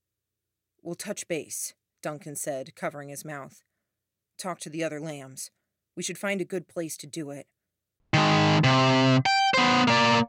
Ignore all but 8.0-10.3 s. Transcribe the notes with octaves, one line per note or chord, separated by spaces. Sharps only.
D#3 G#3
C3
G5
B3 C5
A#3 D5